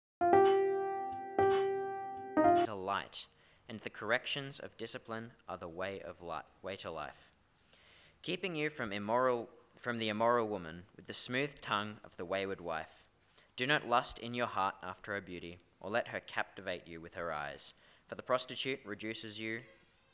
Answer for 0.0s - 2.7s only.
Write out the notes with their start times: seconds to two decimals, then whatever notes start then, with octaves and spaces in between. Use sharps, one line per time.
0.21 F4
0.33 G4
1.39 G4
2.37 D#4
2.44 F4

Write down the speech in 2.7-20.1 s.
a light and the corrections of discipline are the way of li- way to life. Keeping you from immoral from the immoral woman with the smooth tongue of the wayward wife. Do not lust in your heart after her beauty, or let her captivate you with her eyes. For the prostitute reduces you